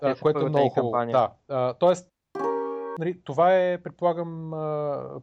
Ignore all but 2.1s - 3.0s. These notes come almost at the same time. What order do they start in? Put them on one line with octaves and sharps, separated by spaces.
G4 C#4 A#4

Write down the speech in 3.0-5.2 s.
нали, това е, предполагам, а,